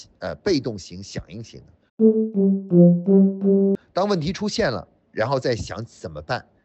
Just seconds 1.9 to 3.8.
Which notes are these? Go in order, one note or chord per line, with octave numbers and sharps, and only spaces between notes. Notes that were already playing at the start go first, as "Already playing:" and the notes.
A3
G3
F3
G3
G3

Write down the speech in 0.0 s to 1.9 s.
呃被动型响应型的。